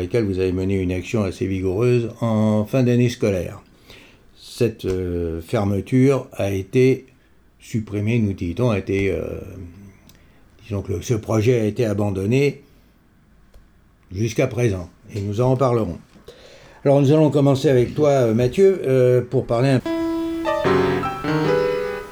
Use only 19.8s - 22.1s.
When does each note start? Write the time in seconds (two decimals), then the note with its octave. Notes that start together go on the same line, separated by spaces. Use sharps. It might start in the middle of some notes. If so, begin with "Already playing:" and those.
19.86 E4
20.45 D5 D#5 A5
20.64 G1 C#3 F#3 G4 C6 E6
21.03 G5 E6
21.24 D3 D#3
21.44 G3 G#4 B4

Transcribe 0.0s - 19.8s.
lesquels vous avez mené une action assez vigoureuse en fin d'année scolaire. Cette fermeture a été supprimée, nous dit-on, a été, disons que ce projet a été abandonné jusqu'à présent et nous en reparlerons. Alors nous allons commencer avec toi Mathieu pour parler un